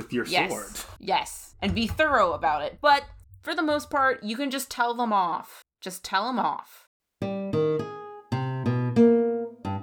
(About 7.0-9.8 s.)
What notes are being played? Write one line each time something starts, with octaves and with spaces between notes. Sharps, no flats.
G3
D#3
G#4
C3
B2
A#3
G2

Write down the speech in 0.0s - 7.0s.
with your yes. sword. Yes. And be thorough about it. But for the most part, you can just tell them off. Just tell them off.